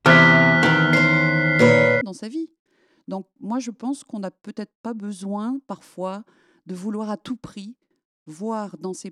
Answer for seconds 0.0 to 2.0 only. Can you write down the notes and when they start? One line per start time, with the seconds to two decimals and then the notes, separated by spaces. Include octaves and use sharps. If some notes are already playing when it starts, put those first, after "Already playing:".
0.06 E2 C3 F6 F#6 B6
0.63 D#3 B3 C4
0.93 C#4 C5 C7
1.59 A#2 B4 C#5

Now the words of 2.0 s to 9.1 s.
dans sa vie. Donc moi, je pense qu'on n'a peut-être pas besoin parfois de vouloir à tout prix voir dans ces